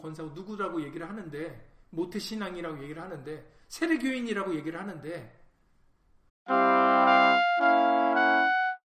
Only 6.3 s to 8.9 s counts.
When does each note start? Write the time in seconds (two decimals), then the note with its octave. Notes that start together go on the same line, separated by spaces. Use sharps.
6.49 G3 C4 E4 G4 F5
7.05 F5
7.59 A#3 C#4 E4 F5
8.15 F#5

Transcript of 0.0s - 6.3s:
권사고 누구라고 얘기를 하는데 모태 신앙이라고 얘기를 하는데 세례교인이라고 얘기를 하는데